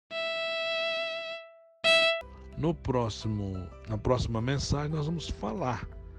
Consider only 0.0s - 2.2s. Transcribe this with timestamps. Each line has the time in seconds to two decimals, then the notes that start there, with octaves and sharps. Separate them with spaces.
0.12 E5
1.84 E5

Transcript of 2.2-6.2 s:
no próximo, na próxima mensagem nós vamos falar